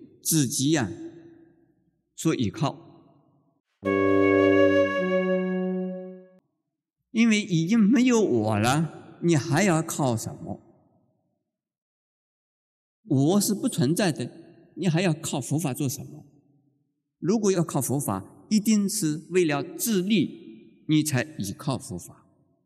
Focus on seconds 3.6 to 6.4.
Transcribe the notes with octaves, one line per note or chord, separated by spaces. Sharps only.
G2 C#5
F#3